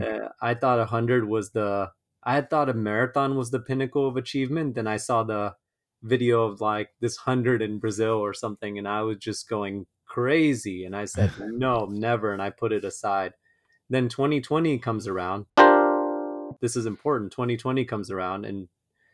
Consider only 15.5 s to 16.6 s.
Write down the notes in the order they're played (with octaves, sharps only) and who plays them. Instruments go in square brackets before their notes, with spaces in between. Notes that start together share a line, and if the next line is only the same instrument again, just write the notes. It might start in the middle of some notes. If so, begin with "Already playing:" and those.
[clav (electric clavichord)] D4 F4 G4 A#4 C5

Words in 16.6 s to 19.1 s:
This is important. 2020 comes around and